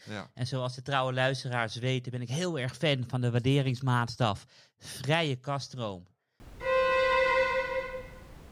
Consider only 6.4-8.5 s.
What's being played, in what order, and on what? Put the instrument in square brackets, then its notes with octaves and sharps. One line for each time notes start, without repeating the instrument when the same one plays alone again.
[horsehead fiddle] B4 C5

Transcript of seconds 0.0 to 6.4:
ja, En zoals de trouwe luisteraars weten, ben ik heel erg fan van de waarderingsmaatstaf vrije kaststroom